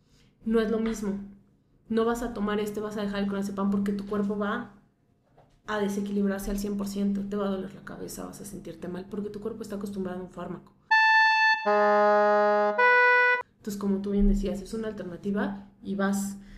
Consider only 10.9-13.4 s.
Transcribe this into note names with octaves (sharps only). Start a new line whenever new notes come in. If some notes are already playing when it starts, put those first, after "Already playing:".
A5
G#3
B4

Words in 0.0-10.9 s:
No es lo mismo. No vas a tomar este, vas a dejar el clorazepam porque tu cuerpo va a desequilibrarse al 100%, te va a doler la cabeza, vas a sentirte mal, porque tu cuerpo está acostumbrado a un fármaco.